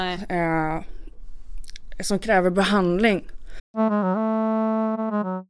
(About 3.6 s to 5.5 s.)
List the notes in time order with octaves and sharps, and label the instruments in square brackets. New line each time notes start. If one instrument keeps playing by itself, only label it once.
[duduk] A3
G#3
F#3
A3
A3
G#3
F#3